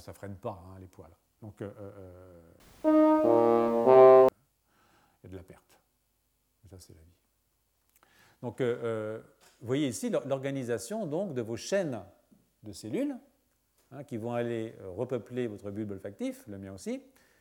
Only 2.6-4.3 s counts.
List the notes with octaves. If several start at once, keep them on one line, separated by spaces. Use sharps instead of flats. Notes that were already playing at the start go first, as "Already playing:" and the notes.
D#4
A#2
C3